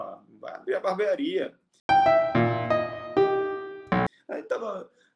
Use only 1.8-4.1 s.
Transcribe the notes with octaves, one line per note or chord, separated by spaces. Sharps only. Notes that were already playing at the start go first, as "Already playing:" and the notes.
G5
E5
A#2
D#5
G4
B1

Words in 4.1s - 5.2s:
Aí tava,